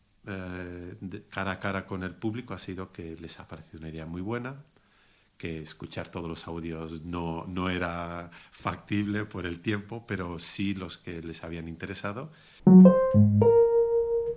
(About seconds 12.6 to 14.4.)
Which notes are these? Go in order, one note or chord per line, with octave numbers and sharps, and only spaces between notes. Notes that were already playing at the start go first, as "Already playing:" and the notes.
F#3
C5
G#2
A#4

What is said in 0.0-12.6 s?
eh, cara a cara con el público ha sido que les ha parecido una idea muy buena, que escuchar todos los audios no, no era factible por el tiempo, pero sí los que les habían interesado